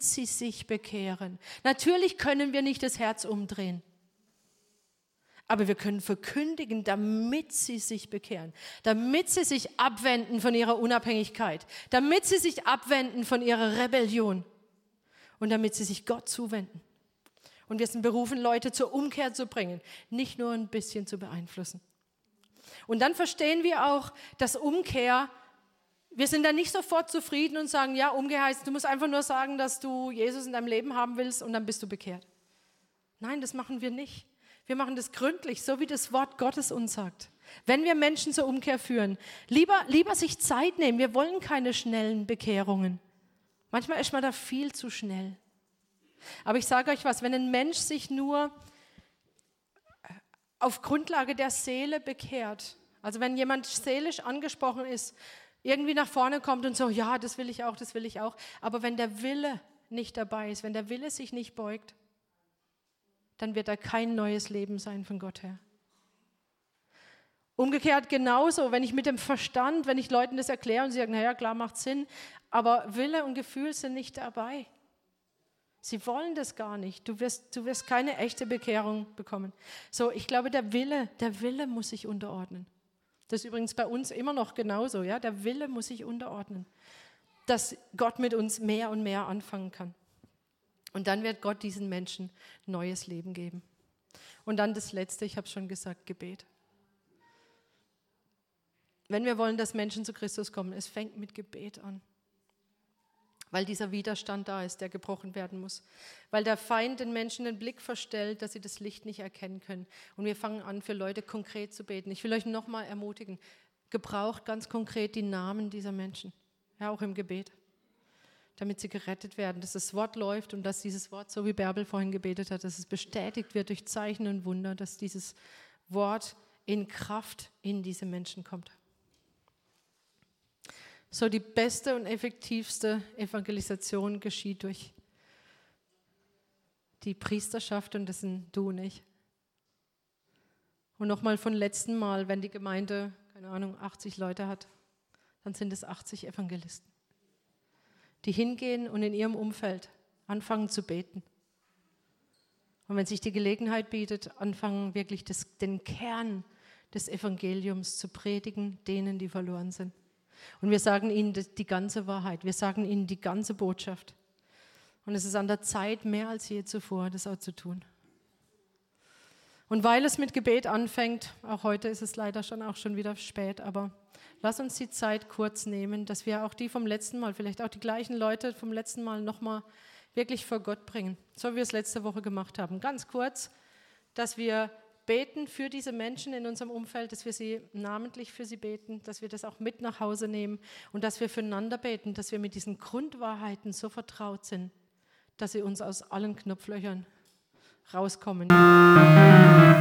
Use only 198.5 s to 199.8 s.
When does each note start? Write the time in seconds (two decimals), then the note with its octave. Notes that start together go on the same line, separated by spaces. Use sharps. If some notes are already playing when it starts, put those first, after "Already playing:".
Already playing: F3
198.96 D#3
199.16 G3
199.30 F#3
199.44 F3
199.58 E3